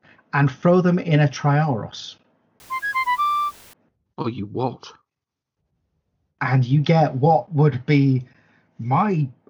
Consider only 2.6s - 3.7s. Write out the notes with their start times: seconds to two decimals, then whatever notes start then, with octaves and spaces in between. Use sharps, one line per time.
2.70 C6
2.82 G#6
2.94 C6
3.06 B5
3.18 D6